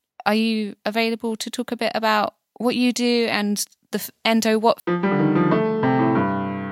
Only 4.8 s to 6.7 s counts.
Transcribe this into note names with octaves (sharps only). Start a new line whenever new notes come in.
F3
G3
D3
D#3
F3
A3
C3
A2
G2